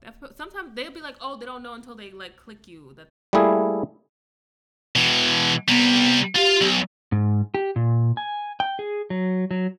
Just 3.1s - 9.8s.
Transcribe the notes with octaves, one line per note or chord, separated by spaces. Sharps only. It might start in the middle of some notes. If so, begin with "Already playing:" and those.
G3 A3 A#3 E4 G#4
B2 E3
C3 G3 B3
F4 G4 F5
B1
G#2
G4
A#2
G#5
G5
G#4
F#3
F#3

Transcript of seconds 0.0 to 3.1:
That's, sometimes they'll be like, oh, they don't know until they like click you that